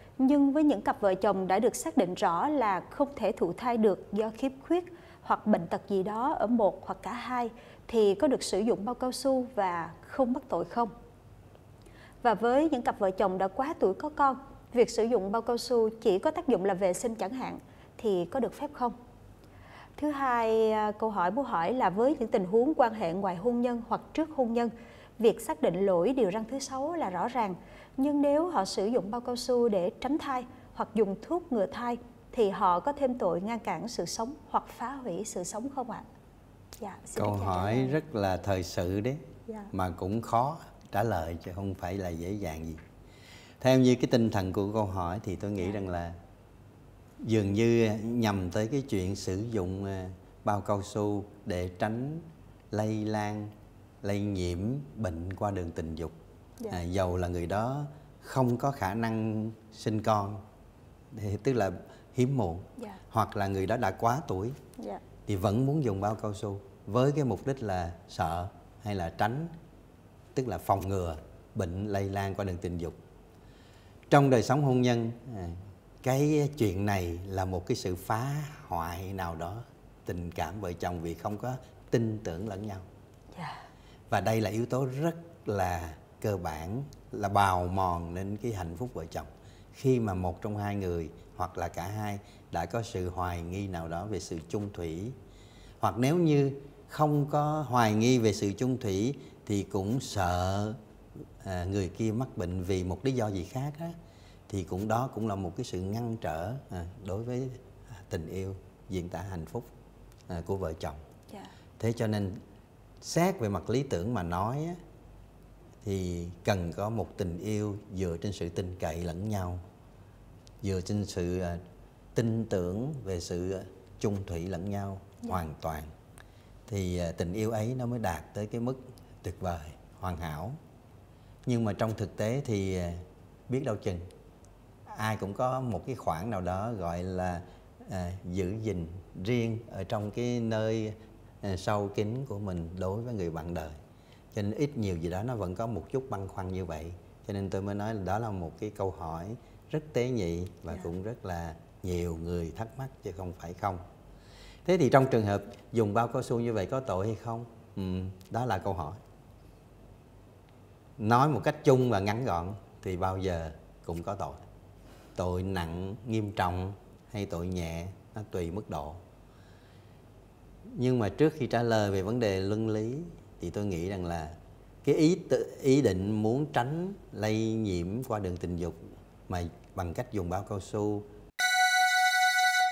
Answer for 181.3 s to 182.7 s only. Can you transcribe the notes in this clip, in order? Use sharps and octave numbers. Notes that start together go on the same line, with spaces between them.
F#5 B6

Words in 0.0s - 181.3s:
nhưng với những cặp vợ chồng đã được xác định rõ là không thể thụ thai được do khiếm khuyết hoặc bệnh tật gì đó ở một hoặc cả hai thì có được sử dụng bao cao su và không mắc tội không? Và với những cặp vợ chồng đã quá tuổi có con, việc sử dụng bao cao su chỉ có tác dụng là vệ sinh chẳng hạn thì có được phép không? Thứ hai, à, câu hỏi muốn hỏi là với những tình huống quan hệ ngoài hôn nhân hoặc trước hôn nhân, việc xác định lỗi điều răng thứ sáu là rõ ràng. Nhưng nếu họ sử dụng bao cao su để tránh thai hoặc dùng thuốc ngừa thai thì họ có thêm tội ngăn cản sự sống hoặc phá hủy sự sống không ạ? Dạ, Câu hỏi rất là thời sự đấy, dạ. mà cũng khó trả lời chứ không phải là dễ dàng gì. Theo như cái tinh thần của câu hỏi thì tôi nghĩ dạ. rằng là dường như nhằm tới cái chuyện sử dụng ờ, bao cao su để tránh lây lan lây nhiễm bệnh qua đường tình dục dạ. à, dầu là người đó không có khả năng sinh con thì tức là hiếm muộn dạ. hoặc là người đó đã quá tuổi dạ. thì vẫn muốn dùng bao cao su với cái mục đích là sợ hay là tránh tức là phòng ngừa bệnh lây lan qua đường tình dục trong đời sống hôn nhân à, cái chuyện này là một cái sự phá hoại nào đó tình cảm vợ chồng vì không có tin tưởng lẫn nhau yeah. Dạ. và đây là yếu tố rất là cơ bản là bào mòn đến cái hạnh phúc vợ chồng khi mà một trong hai người hoặc là cả hai đã có sự hoài nghi nào đó về sự chung thủy hoặc nếu như không có hoài nghi về sự chung thủy thì cũng sợ à, người kia mắc bệnh vì một lý do gì khác á thì cũng đó cũng là một cái sự ngăn trở à, đối với tình yêu diễn tả hạnh phúc à, của vợ chồng yeah. Dạ. thế cho nên xét về mặt lý tưởng mà nói á, thì cần có một tình yêu dựa trên sự tin cậy lẫn nhau dựa trên sự à, tin tưởng về sự à, chung thủy lẫn nhau yeah. Dạ. hoàn toàn thì à, tình yêu ấy nó mới đạt tới cái mức tuyệt vời hoàn hảo nhưng mà trong thực tế thì biết đâu chừng ai cũng có một cái khoảng nào đó gọi là à, giữ gìn riêng ở trong cái nơi à, sâu kín của mình đối với người bạn đời cho nên ít nhiều gì đó nó vẫn có một chút băn khoăn như vậy. Cho nên tôi mới nói là đó là một cái câu hỏi rất tế nhị và yeah. Dạ. cũng rất là nhiều người thắc mắc chứ không phải không. Thế thì trong trường hợp dùng bao cao su như vậy có tội hay không? Ừ, đó là câu hỏi. Nói một cách chung và ngắn gọn thì bao giờ cũng có tội. Tội nặng nghiêm trọng hay tội nhẹ nó tùy mức độ. Nhưng mà trước khi trả lời về vấn đề luân lý thì tôi nghĩ rằng là cái ý ý định muốn tránh lây nhiễm qua đường tình dục mà bằng cách dùng bao cao su